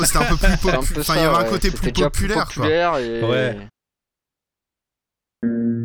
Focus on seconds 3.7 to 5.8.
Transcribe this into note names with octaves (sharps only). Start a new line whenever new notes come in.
A#2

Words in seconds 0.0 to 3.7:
mais c'était un peu plus populaire. Enfin, il y avait un côté plus populaire, quoi. Ouais.